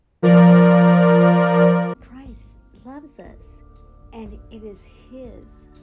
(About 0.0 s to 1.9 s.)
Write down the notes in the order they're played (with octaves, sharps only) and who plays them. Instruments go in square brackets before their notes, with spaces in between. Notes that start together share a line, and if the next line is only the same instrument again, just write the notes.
[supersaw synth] F3 A#4 D5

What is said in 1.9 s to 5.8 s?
Christ loves us. And it is His